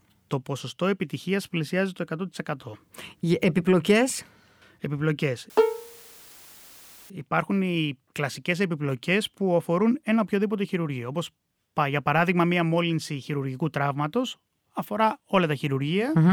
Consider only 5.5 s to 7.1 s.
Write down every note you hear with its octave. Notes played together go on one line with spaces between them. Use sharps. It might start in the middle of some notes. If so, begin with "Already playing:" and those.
A4 A#4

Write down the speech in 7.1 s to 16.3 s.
Υπάρχουν οι κλασικές επιπλοκές που αφορούν ένα οποιοδήποτε χειρουργείο. Όπως πα- για παράδειγμα μια μόλυνση χειρουργικού τραύματος αφορά όλα τα χειρουργεία,